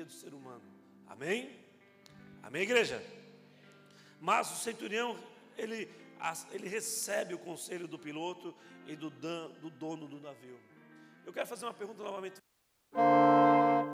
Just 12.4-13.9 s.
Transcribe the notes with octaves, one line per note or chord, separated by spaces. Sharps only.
D3 A#3 C5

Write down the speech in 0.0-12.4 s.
do ser humano. Amém? Amém, igreja? Mas o centurião, ele, ele recebe o conselho do piloto e do, do dono do navio. Eu quero fazer uma pergunta novamente